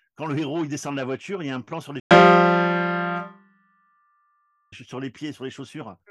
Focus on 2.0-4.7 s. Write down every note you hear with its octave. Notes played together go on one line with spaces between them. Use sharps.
F3 G3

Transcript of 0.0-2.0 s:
Quand le héros il descend de la voiture, il y a un plan sur les,